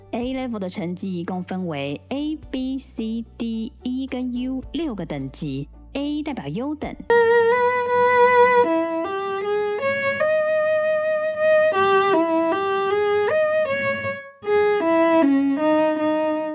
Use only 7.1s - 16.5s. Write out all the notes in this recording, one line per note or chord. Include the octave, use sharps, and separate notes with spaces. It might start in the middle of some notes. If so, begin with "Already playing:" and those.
Already playing: A#4
B4
B4
E4
G4
G#4
C#5
D#5
D#5
G4
E4
G4
G#4
D#5
C#5
G#4
E4
C#4
D#4
D#4